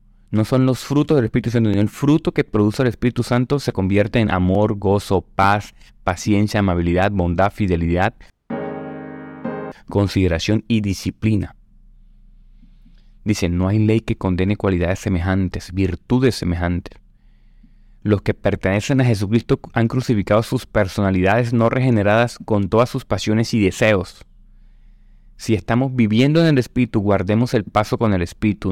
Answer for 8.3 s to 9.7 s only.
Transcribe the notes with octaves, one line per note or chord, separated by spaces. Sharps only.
F2 D#3 G#3 C#5
F2 D#3 G#3 C5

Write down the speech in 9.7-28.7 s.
consideración y disciplina. Dice, no hay ley que condene cualidades semejantes, virtudes semejantes los que pertenecen a Jesucristo han crucificado sus personalidades no regeneradas con todas sus pasiones y deseos. si estamos viviendo en el Espíritu, guardemos el paso con el Espíritu.